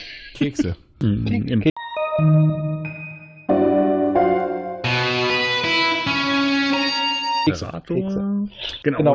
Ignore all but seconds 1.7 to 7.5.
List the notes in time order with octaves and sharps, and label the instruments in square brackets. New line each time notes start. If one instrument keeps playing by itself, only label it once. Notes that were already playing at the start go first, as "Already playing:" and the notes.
[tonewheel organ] A#5
D#5
D#3
[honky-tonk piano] D#7
G2 E4 F#4 D5
F#3 F4 F#4 C5 F5 F#5
[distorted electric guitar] B2
B4
E4
C#4
A#5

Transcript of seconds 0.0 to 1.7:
Kekse. Mhm, Kekse,